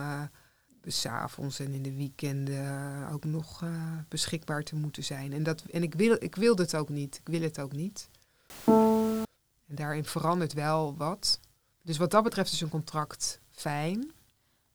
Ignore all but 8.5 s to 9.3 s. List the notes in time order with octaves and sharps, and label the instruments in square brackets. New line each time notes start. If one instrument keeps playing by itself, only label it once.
[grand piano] A3